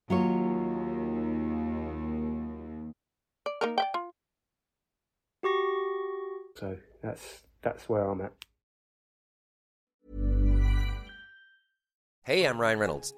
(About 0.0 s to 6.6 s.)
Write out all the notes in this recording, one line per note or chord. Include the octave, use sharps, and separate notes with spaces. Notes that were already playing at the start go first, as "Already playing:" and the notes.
D#2 F#3 F4 C#5
D5
A#3 D#4 A#4
D5 E5 G5
F4
F#4 G4 C#6 A#6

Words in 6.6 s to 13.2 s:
So that's that's where I'm at. Hey, I'm Ryan Reynolds.